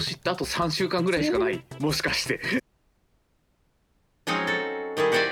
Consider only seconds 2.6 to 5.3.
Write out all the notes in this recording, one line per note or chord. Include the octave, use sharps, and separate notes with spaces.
F3 F#3 G#3 C4 C#4 D#4
F#4 A4
D#3 G3 E4 G#4
F#4 G4 C5 D5 E5 G#5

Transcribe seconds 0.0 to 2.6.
年ってあと3週間ぐらいしかない。もしかして。